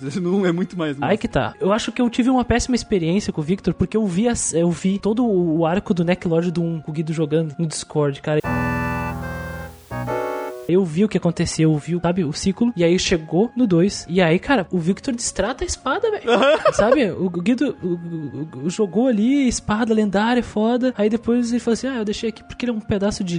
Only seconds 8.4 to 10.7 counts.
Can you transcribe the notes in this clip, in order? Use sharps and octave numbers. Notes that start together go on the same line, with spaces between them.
B1 E2 B4 D5 A5
C5
B1 D#4 C#5
C#4 D4 F#4 A4 B4 D#5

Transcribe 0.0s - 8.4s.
No 1 é muito mais. Aí que tá. Eu acho que eu tive uma péssima experiência com o Victor, porque eu vi, as- eu vi todo o arco do Necklord do 1, o Guido jogando no Discord, cara.